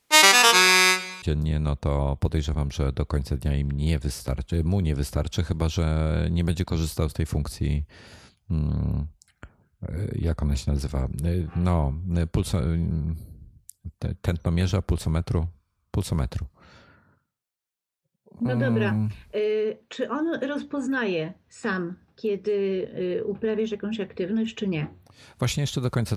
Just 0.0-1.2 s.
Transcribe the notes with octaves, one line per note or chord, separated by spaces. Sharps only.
D#4
G3
B3
A#3
F#3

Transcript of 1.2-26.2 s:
dziennie, no to podejrzewam, że do końca dnia im nie wystarczy, mu nie wystarczy, chyba że nie będzie korzystał z tej funkcji hmm, jak ona się nazywa? No, pulso, tętnomierza, pulsometru, pulsometru. No dobra. Mm. Czy on rozpoznaje sam, kiedy uprawiasz jakąś aktywność, czy nie? Właśnie jeszcze do końca